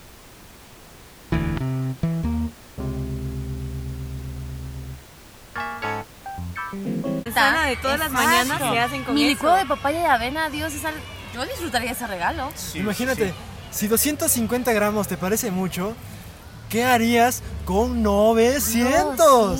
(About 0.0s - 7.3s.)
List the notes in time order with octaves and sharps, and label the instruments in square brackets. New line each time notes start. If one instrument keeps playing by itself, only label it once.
[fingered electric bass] E1 D2 E3
C3
E3
D#2 A#3
[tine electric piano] C#2 C3
[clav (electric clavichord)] A#3 E5 [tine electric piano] G#5 C#6 A6
[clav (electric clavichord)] G#2 C#4 C#5 [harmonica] A4 [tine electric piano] G#6
[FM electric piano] G5
F2
B5 D6 E6 G6 A6 C#7
G3
D#3 E3 F#3 G#3 A#3 C4
E3 G3 G#3 C4 E4 C#5